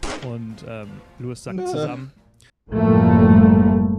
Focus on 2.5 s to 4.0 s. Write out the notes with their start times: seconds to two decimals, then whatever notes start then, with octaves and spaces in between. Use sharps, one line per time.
2.69 F#1 A2 F3 G3 A3 A#3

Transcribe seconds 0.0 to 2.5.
und ähm, Louis sackt Nö. zusammen,